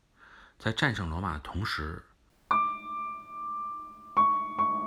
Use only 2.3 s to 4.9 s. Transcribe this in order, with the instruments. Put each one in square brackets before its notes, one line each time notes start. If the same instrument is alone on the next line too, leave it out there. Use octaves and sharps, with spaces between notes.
[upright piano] D6
C#6
C#6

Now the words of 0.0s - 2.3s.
在战胜罗马的同时